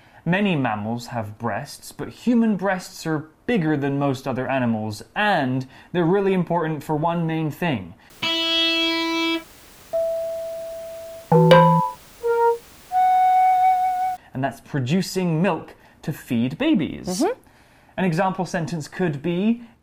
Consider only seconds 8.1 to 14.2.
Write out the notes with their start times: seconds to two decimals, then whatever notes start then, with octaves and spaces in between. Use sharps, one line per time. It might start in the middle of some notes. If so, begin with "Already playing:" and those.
8.23 E4
9.93 E5
11.32 E3 F#4 B4 A5
11.51 C5 A5 B5
12.23 A#4
12.91 F#5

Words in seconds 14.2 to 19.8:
and that's producing milk to feed babies. Mm-hmm. An example sentence could be